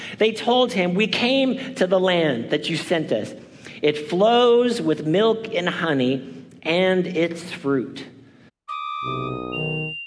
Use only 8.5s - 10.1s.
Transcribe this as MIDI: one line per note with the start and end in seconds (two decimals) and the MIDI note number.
8.68 9.27 86
8.68 9.55 87
9.04 9.89 35
9.04 9.35 48
9.52 9.87 51
9.52 10.03 101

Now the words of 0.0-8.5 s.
They told him, We came to the land that you sent us. It flows with milk and honey and its fruit.